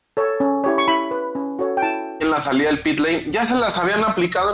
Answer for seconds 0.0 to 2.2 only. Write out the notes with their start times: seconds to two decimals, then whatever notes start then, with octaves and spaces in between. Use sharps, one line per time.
0.17 A4 C#5
0.40 C#4
0.64 E4 G4 C#5
0.78 C#6
0.88 E4 B5
1.11 B4
1.35 C#4
1.59 F#4 A4 C#5
1.77 G5
1.82 E4 A5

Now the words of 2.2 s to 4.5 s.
en la salida del pit lane. Ya se las habían aplicado